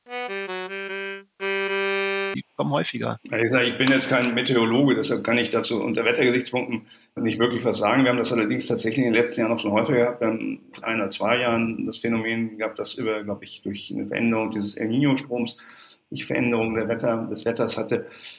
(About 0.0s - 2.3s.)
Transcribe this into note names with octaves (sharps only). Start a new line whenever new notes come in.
B3
G3
F#3
G3
G3
G3
G3